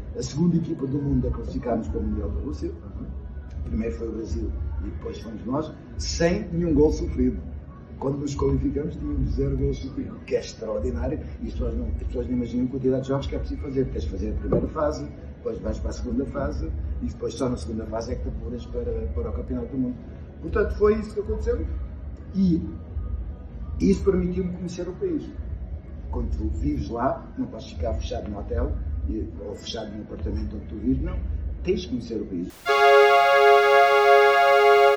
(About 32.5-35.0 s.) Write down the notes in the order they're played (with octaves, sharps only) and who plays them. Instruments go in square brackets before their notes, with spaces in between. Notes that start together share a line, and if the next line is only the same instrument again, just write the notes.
[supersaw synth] G#4 C#5 F5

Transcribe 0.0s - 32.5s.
a segunda equipa do mundo a classificarmos para o Mundial da Rússia. Primeiro foi o Brasil e depois fomos nós, sem nenhum gol sofrido. Quando nos qualificamos, tínhamos zero gols sofridos, que é extraordinário. E as pessoas, não, as pessoas não imaginam a quantidade de jogos que é preciso fazer. Tens de fazer a primeira fase, depois vais para a segunda fase e depois só na segunda fase é que te apuras para, para o Campeonato do Mundo. Portanto, foi isso que aconteceu e isso permitiu-me conhecer o país. Quando tu vives lá, não podes ficar fechado no hotel ou fechado num apartamento onde tu vives, não. Tens de conhecer o país.